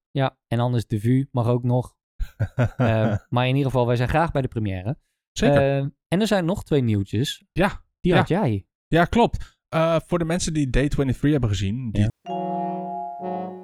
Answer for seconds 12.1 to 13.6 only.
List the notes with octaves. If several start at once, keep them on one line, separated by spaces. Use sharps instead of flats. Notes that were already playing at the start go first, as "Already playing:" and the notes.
E3 F#3 F5 G#5
G#2 D3 F#3